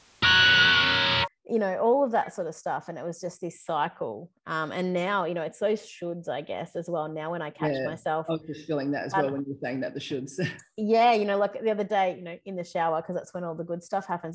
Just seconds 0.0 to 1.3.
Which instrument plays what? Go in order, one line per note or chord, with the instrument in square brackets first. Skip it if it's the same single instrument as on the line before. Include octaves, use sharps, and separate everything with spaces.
[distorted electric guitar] A#4 C#5 [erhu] F#6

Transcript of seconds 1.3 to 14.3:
you know, all of that sort of stuff. And it was just this cycle. Um, and now, you know, it's those shoulds, I guess, as well. Now, when I catch yeah, myself, I was just feeling that as well when you're saying that the shoulds. yeah, you know, like the other day, you know, in the shower, because that's when all the good stuff happens.